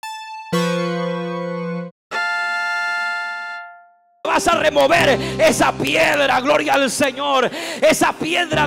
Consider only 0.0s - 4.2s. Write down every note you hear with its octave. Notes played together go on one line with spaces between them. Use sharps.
A5
F3 B4 C5 C#6
F5 A5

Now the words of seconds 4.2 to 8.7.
vas a remover esa piedra, gloria al Señor, esa piedra